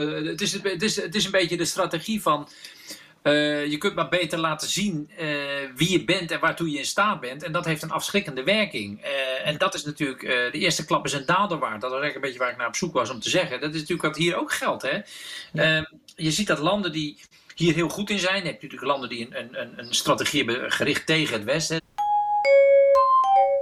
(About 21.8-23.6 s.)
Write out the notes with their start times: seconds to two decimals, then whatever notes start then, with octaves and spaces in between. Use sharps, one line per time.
21.98 G#5
22.45 C#5
22.95 C6
23.24 G5
23.36 C#5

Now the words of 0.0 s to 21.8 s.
Uh, het, is, het, is, het is een beetje de strategie van. Uh, je kunt maar beter laten zien wie je bent en waartoe je in staat bent. En dat heeft een afschrikkende werking. en dat is natuurlijk, de eerste klap is een dader waard. Dat was eigenlijk een beetje waar ik naar op zoek was om te zeggen. Dat is natuurlijk wat hier ook geldt. Hè? Ja. je ziet dat landen die hier heel goed in zijn. Je hebt natuurlijk landen die een, een, een strategie hebben gericht tegen het Westen.